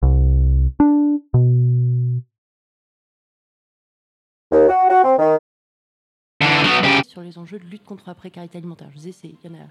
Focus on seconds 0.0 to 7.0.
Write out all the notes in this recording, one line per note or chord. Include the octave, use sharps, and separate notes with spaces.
C2
D4
B2
D#2
F#4
F#4
C4
D#3
D3 E3
F#3 B3
C#3 G4